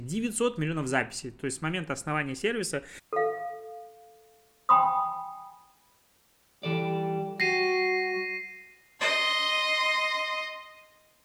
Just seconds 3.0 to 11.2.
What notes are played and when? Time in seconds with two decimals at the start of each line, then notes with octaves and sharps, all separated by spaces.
3.13 A4 F5
4.69 G5 G#5 B5 C6 D#6
6.63 E3 G3 A4 D5
7.40 G3 F#4 G4 A#6 C7 D#7
9.00 D#5 C6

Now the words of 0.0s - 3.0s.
900 миллионов записей, то есть с момента основания сервиса